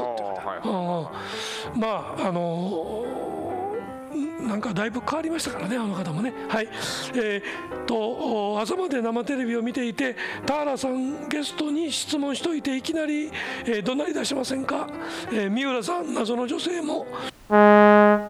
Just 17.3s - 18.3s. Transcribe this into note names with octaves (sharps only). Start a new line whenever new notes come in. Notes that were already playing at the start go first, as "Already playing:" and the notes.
G#3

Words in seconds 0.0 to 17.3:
はい、まああのなんかだいぶ変わりましたからね、あの方もね。はい、えー、と朝まで生テレビを見ていて、田原さん、ゲストに質問しといて、いきなり、えー、怒鳴り出しませんか、えー、三浦さん、謎の女性も